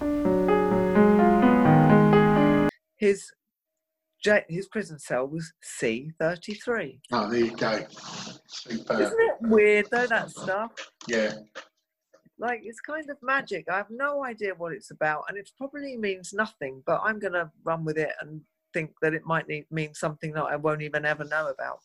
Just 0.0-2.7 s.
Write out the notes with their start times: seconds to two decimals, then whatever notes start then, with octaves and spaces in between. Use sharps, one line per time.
0.01 D4
0.25 F#3
0.48 G#4
0.71 F#3
0.95 G#3
1.19 F4
1.42 B3
1.65 D#3
1.89 G#3
2.13 G#4
2.36 D4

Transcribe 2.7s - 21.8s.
his his prison cell was C thirty three. Oh, there you go. Superb. Isn't it weird though that stuff? Yeah. Like it's kind of magic. I have no idea what it's about, and it probably means nothing. But I'm gonna run with it and think that it might need, mean something that I won't even ever know about.